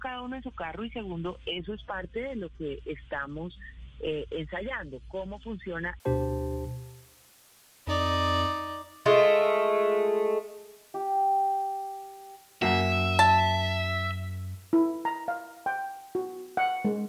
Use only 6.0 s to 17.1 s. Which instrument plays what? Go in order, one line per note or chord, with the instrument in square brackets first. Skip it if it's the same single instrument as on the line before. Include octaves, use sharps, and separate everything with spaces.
[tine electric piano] D2 B2 D4 G4 C5 A5
[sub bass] F2 [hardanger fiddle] D#4 D5
[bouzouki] G#3 A3 F4
[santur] G4
[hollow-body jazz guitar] F#2 A#3 F#4 [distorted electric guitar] E5
[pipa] A5
[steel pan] E4
A#5
F5
G5
F#4
F#5
G#3